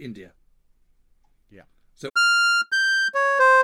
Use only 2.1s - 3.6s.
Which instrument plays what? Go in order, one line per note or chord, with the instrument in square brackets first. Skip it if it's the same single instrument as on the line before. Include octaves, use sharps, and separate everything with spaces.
[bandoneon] F6
G6
C#5
C5